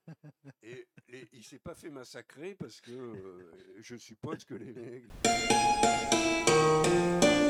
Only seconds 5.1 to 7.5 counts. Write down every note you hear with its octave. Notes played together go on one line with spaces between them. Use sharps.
F5
G#5
F5
E4
D#3
F3
D4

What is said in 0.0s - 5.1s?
Et les- il s'est pas fait massacrer parce que euh, je suppose que les, mecs